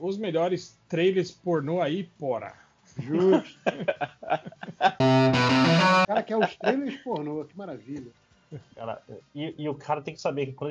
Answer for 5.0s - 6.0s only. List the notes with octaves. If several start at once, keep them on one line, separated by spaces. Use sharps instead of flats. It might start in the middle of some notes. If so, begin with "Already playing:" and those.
Already playing: C3
B2
C3
E3
F#3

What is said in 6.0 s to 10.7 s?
cara quer os trailers pornô, que maravilha. Cara, e, e o cara tem que saber que quando